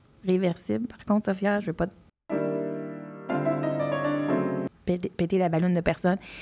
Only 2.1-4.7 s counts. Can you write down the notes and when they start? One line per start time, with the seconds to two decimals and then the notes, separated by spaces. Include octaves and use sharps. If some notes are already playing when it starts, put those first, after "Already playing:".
2.29 D#3 G3 A#3 D4 E4 E5
3.29 D3 G3 C4 F4 F5
3.45 E4 E5
3.63 D#4 D#5
3.80 D5
3.92 C#5
4.04 D4 D5
4.28 C#3 F#3 A3 C4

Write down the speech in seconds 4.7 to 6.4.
péter la ballonne de personne,